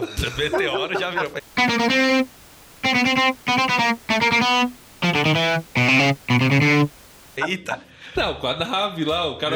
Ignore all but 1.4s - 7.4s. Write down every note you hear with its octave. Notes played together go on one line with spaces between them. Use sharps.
B3
A#3
A#3
C4
C4
B3
C4
C4
B3
C4
B3
A#3
A3
A#3
A#3
B3
F3
D3
D#3
E3
B2
C3
C#3
B2
C3
C#3
D3